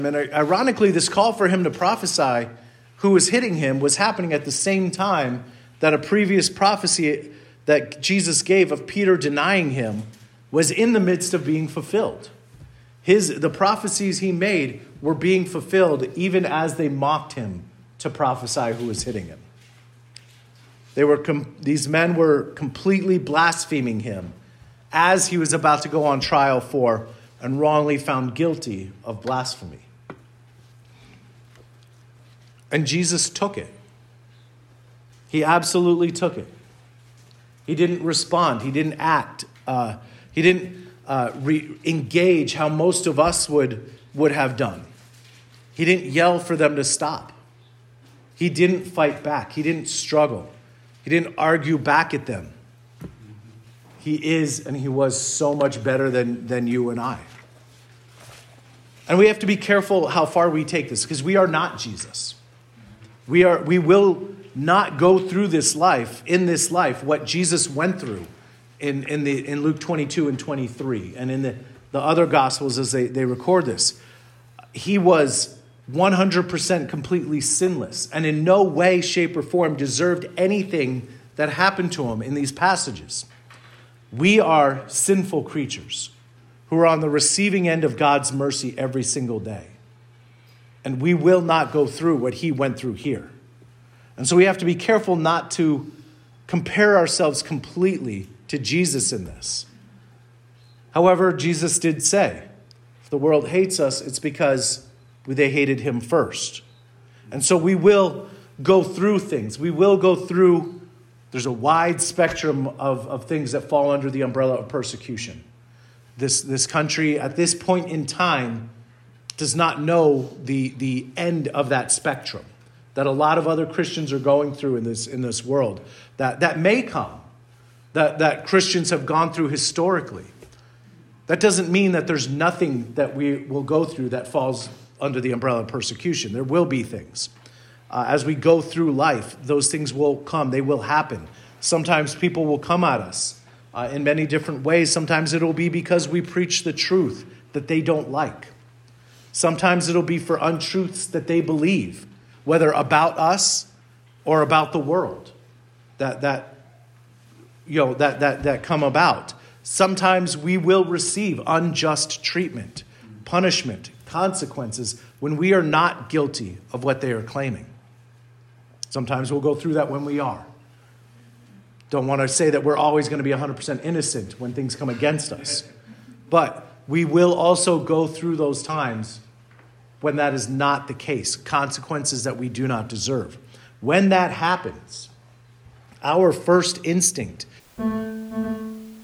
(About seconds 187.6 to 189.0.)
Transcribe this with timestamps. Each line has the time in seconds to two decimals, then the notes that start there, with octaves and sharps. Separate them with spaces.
187.79 A3
188.32 A3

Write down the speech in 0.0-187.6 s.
And ironically, this call for him to prophesy who was hitting him was happening at the same time that a previous prophecy that Jesus gave of Peter denying him was in the midst of being fulfilled. His, the prophecies he made were being fulfilled even as they mocked him to prophesy who was hitting him. They were com- these men were completely blaspheming him as he was about to go on trial for and wrongly found guilty of blasphemy. And Jesus took it. He absolutely took it. He didn't respond, he didn't act, uh, he didn't uh, re- engage how most of us would, would have done. He didn't yell for them to stop. He didn't fight back. He didn't struggle. He didn't argue back at them. He is and he was so much better than, than you and I. And we have to be careful how far we take this because we are not Jesus. We, are, we will not go through this life, in this life, what Jesus went through in, in, the, in Luke 22 and 23 and in the, the other Gospels as they, they record this. He was 100% completely sinless and in no way, shape, or form deserved anything that happened to him in these passages. We are sinful creatures who are on the receiving end of God's mercy every single day. And we will not go through what he went through here. And so we have to be careful not to compare ourselves completely to Jesus in this. However, Jesus did say, if the world hates us, it's because they hated him first. And so we will go through things. We will go through, there's a wide spectrum of, of things that fall under the umbrella of persecution. This, this country, at this point in time, does not know the, the end of that spectrum that a lot of other Christians are going through in this, in this world that, that may come, that, that Christians have gone through historically. That doesn't mean that there's nothing that we will go through that falls under the umbrella of persecution. There will be things. Uh, as we go through life, those things will come, they will happen. Sometimes people will come at us uh, in many different ways. Sometimes it'll be because we preach the truth that they don't like. Sometimes it'll be for untruths that they believe, whether about us or about the world that, that, you know, that, that, that come about. Sometimes we will receive unjust treatment, punishment, consequences when we are not guilty of what they are claiming. Sometimes we'll go through that when we are. Don't want to say that we're always going to be 100% innocent when things come against us. But we will also go through those times when that is not the case, consequences that we do not deserve. When that happens, our first instinct